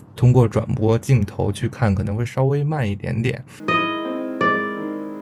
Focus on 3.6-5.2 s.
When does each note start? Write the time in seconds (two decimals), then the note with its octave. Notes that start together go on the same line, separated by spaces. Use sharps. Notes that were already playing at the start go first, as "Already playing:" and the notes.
Already playing: D#3 G#3
3.68 E4 D#5
4.05 C4
4.41 G#3 D5
4.77 D#3